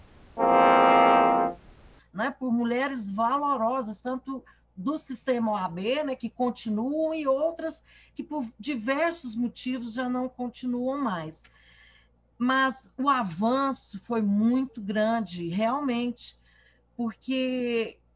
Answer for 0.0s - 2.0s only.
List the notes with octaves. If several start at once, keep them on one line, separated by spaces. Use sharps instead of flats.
E2 F3 G#3 A#3 C4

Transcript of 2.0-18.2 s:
né, por mulheres valorosas, tanto do sistema OAB, né, que continuam, e outras que, por diversos motivos, já não continuam mais. Mas o avanço foi muito grande, realmente, porque